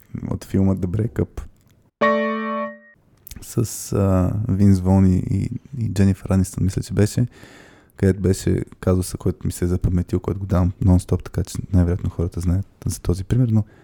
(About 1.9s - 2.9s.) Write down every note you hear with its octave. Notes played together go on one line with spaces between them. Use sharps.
A3 D5 C#6 A#6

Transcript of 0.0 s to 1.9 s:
от филма The Breakup